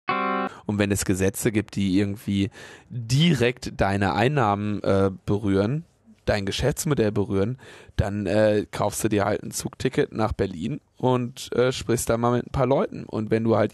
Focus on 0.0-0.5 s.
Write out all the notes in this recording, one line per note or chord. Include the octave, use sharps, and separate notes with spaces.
G3 C4 F#4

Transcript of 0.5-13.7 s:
Und wenn es Gesetze gibt, die irgendwie direkt deine Einnahmen äh, berühren, dein Geschäftsmodell berühren, dann äh, kaufst du dir halt ein Zugticket nach Berlin und äh, sprichst da mal mit ein paar Leuten. Und wenn du halt